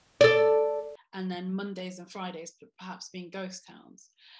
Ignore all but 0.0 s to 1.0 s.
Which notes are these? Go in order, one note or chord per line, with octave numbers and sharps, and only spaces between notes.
A4 D5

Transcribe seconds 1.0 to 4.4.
and then mondays and fridays perhaps being ghost towns.